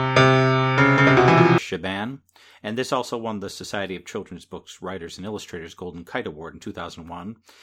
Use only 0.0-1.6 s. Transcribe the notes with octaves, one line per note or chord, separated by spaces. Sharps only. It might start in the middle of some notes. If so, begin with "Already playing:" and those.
Already playing: C3
C3
C#3
C#3
C3
B2
E3
F3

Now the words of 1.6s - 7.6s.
Sheban, and this also won the Society of Children's Books Writers and Illustrators Golden Kite Award in 2001,